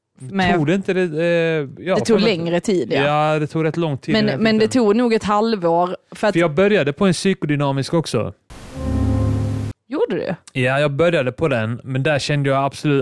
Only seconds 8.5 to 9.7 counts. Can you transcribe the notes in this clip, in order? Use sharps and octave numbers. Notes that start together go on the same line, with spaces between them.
D2 G#2 C#3 C4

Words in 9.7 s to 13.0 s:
Gjorde du? Ja, jag började på den, men där kände jag absolut...